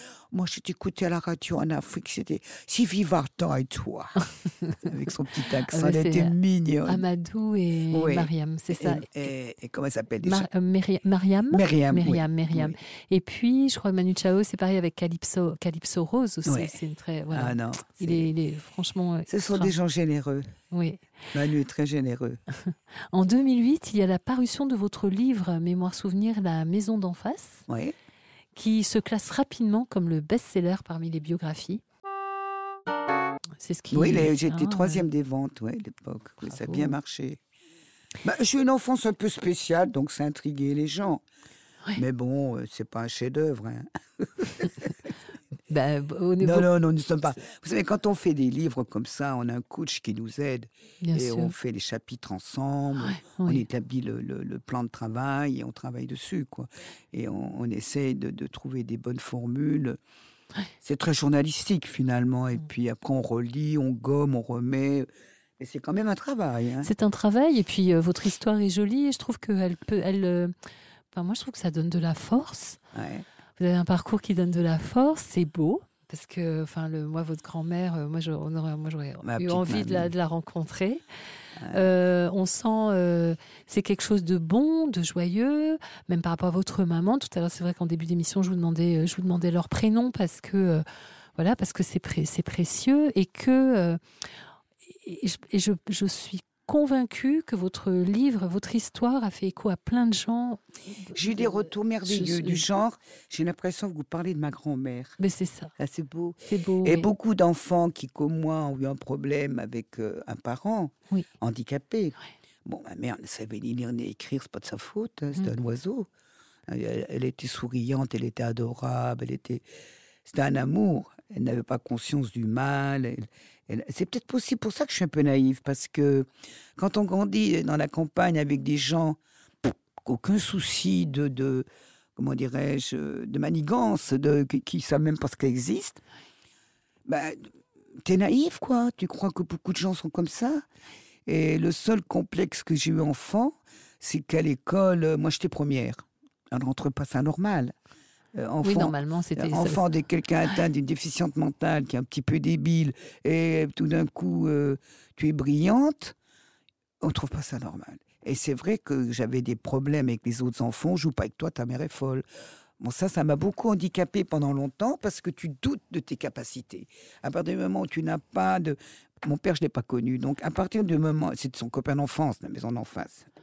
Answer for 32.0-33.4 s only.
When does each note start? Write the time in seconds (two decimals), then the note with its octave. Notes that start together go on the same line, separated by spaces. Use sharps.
32.05 G4
32.87 D4 A#4 F#5
33.08 C#3 F#4 G#4 A4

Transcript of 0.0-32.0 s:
moi je t'écoutais à la radio en Afrique, c'était si Vivartan et toi. Avec son petit accent, Ah bah, elle était mignonne. Amadou et. Mariam, c'est ça. Et, et- et comment elle s'appelle déjà Mar- euh, Myri- Mariam Myriam, oui. Myriam, Myriam. Oui. Et puis, je crois que Manu Chao, c'est pareil avec Calypso, Calypso Rose aussi. C'est une très. Voilà. Ah non. il, est, il est franchement. euh, Ce sont des gens généreux. Oui. Manu est très généreux. En 2008, il y a la parution de votre livre Mémoire Souvenir, La Maison d'en face, Oui, qui se classe rapidement comme le best-seller parmi les biographies.